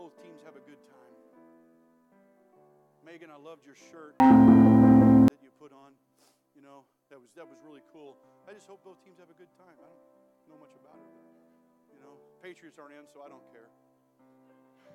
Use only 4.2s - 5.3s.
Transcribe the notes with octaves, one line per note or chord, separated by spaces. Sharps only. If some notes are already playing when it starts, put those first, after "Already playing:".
Already playing: C4 G5 A#5
A2
A2
C4
C4
C4